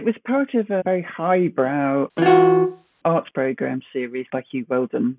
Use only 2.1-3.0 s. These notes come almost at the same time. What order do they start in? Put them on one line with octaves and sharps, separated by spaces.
E3 F4 F#4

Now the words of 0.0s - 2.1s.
was part of a very highbrow